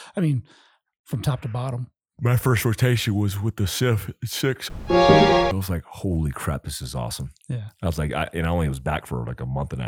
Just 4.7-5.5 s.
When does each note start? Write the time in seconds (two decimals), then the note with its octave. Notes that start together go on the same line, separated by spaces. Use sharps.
4.89 F3 G4 A#4 C#5 F5 G#5
5.09 D#3 G3
5.20 G3
5.28 F3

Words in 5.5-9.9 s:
I was like, holy crap, this is awesome. Yeah. I was like, I, and I only was back for like a month and a